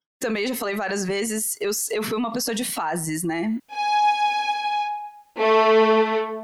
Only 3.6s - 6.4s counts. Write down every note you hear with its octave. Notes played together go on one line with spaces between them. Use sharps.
G#5
A3